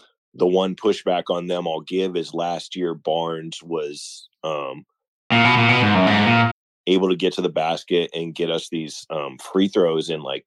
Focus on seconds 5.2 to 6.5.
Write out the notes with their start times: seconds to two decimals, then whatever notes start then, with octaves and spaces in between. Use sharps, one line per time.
5.32 A#2
5.45 B2
5.57 A#2
5.69 B2
5.82 G#2
5.94 F#2
6.07 G#2
6.26 A#2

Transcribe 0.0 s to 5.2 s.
the one pushback on them I'll give is last year Barnes was um,